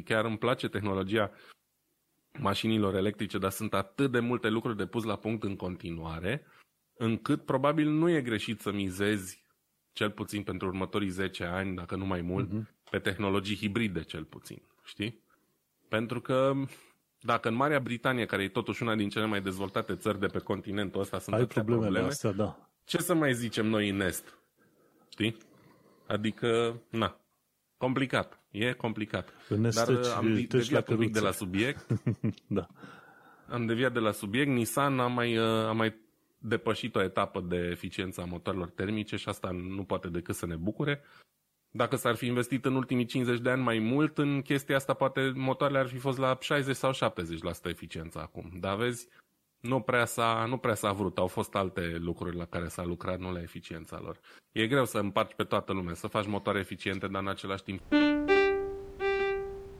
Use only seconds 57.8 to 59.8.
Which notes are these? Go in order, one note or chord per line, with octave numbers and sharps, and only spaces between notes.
D4
G4
G4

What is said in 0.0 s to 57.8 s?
Chiar îmi place tehnologia mașinilor electrice, dar sunt atât de multe lucruri de pus la punct în continuare, încât probabil nu e greșit să mizezi, cel puțin pentru următorii 10 ani, dacă nu mai mult, uh-huh. pe tehnologii hibride cel puțin, știi? Pentru că dacă în Marea Britanie, care e totuși una din cele mai dezvoltate țări de pe continentul ăsta, sunt Ai problemele probleme, astea, da. ce să mai zicem noi în Est? Știi? Adică, na, complicat. E complicat. În Est Dar am deviat un pic de la subiect. da. Am deviat de la subiect. Nissan a mai, uh, a mai depășit o etapă de eficiență a motoarelor termice și asta nu poate decât să ne bucure. Dacă s-ar fi investit în ultimii 50 de ani mai mult în chestia asta, poate motoarele ar fi fost la 60 sau 70% eficiență acum. Dar vezi, nu prea, s-a, nu prea s-a vrut. Au fost alte lucruri la care s-a lucrat, nu la eficiența lor. E greu să împarci pe toată lumea, să faci motoare eficiente, dar în același timp